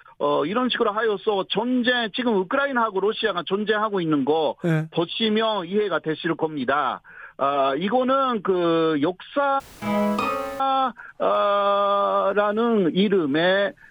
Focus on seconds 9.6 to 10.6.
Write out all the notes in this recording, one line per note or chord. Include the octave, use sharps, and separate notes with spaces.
E3 G#3 E4 D#5
C4 C#4 A4 C5 D#6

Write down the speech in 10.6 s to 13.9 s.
역사라는 이름에